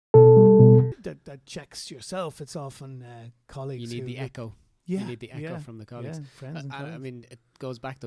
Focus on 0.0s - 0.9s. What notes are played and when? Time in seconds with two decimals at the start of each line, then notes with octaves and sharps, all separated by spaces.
0.14 B2 A4
0.37 G3
0.60 B2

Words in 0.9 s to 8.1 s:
that, that checks yourself. It's often uh, colleagues. You need the echo. Yeah, You need the echo yeah, from the colleagues. Yeah, friends and I, I- I mean, it goes back though.